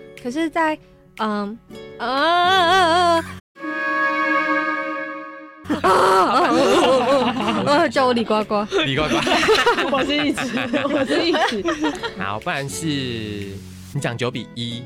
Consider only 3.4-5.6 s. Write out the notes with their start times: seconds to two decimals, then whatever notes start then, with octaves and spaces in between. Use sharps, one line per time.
3.61 D#4 C#5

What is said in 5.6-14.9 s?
啊啊！叫我李呱呱，李呱呱，我是一直，我是一直。好，不然是你讲九比一。